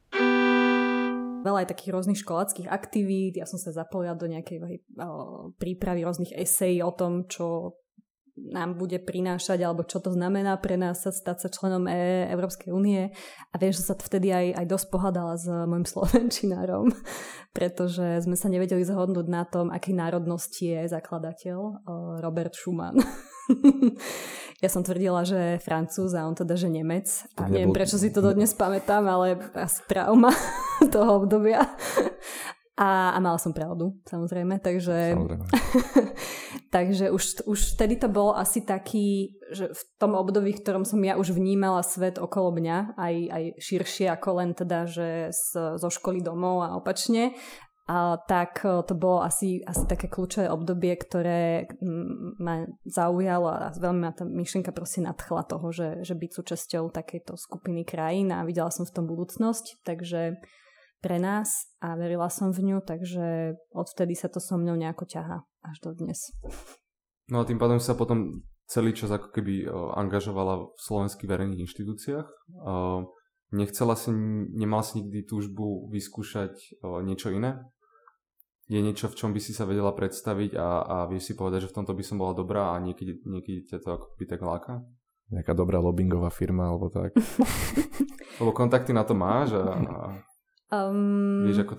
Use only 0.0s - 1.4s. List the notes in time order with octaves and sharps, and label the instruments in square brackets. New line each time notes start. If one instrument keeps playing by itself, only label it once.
[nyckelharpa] B3 G4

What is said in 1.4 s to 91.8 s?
veľa aj takých rôznych školáckých aktivít. Ja som sa zapojila do nejakej prípravy rôznych esejí o tom, čo nám bude prinášať, alebo čo to znamená pre nás stať sa členom e- Európskej únie. A viem, že sa vtedy aj, aj dosť pohľadala s môjim slovenčinárom, pretože sme sa nevedeli zhodnúť na tom, aký národnosti je zakladateľ Robert Schumann. ja som tvrdila, že Francúz a on teda, že Nemec. A neviem, prečo si to dodnes pamätám, ale asi trauma toho obdobia. A, a mala som pravdu, samozrejme, takže, samozrejme. takže už, už vtedy to bolo asi taký, že v tom období, v ktorom som ja už vnímala svet okolo mňa, aj, aj širšie ako len teda, že z, zo školy domov a opačne, a tak e, to bolo asi, asi také kľúčové obdobie, ktoré ma zaujalo a veľmi ma tá myšlienka proste nadchla toho, že, že byť súčasťou takejto skupiny krajín a videla som v tom budúcnosť, takže pre nás a verila som v ňu, takže odvtedy sa to so mnou nejako ťaha až do dnes. No a tým pádom sa potom celý čas ako keby angažovala v slovenských verejných inštitúciách. Nechcela si, nemala si nikdy túžbu vyskúšať niečo iné? Je niečo, v čom by si sa vedela predstaviť a, a vieš si povedať, že v tomto by som bola dobrá a niekedy, niekedy ťa to ako by tak láka? Nejaká dobrá lobbyingová firma alebo tak. Lebo kontakty na to máš a, a Um, Vieš, ako